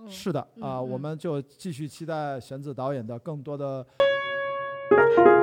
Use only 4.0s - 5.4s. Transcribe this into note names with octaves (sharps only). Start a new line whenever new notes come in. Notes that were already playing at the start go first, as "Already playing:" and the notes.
Already playing: C#5
G#4
A#4
F4
G#4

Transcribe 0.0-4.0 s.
是的啊，我们就继续期待玄子导演的更多的